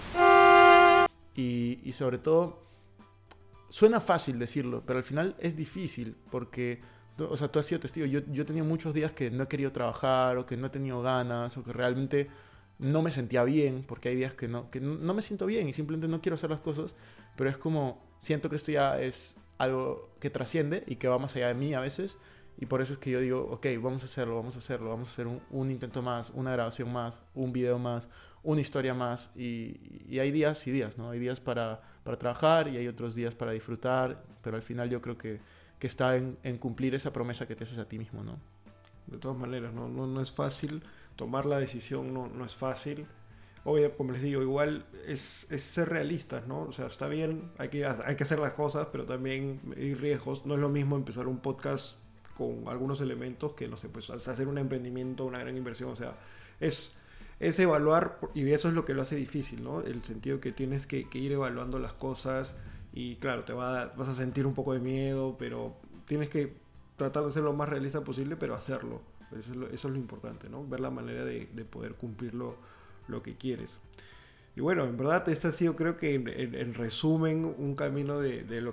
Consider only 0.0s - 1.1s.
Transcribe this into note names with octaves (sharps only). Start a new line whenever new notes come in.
F4 G4